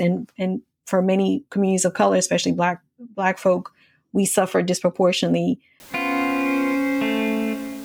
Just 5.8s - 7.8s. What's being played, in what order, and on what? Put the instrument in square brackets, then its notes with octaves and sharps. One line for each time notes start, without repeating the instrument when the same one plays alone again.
[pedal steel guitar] B3 F4 [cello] C#4 C5
[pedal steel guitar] A3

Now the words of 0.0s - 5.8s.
And, and for many communities of color, especially black, black folk, we suffer disproportionately